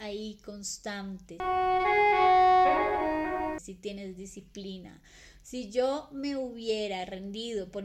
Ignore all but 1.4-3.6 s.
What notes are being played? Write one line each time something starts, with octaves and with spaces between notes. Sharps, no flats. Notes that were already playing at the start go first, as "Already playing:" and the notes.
Already playing: F#4
F#4
G#4
F#4
C#4
D#4
G#4
F#4
D#4
F#4
D#4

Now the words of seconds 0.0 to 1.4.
ahí constante,